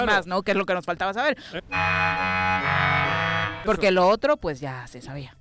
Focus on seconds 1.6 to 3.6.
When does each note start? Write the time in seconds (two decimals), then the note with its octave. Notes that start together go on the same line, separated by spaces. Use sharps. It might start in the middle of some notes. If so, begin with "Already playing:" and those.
1.71 F#2 E3 G#5
2.15 F#2 F#3 G#5
2.60 F#2 C#3 E3 F#5
3.03 G#2 E3 E5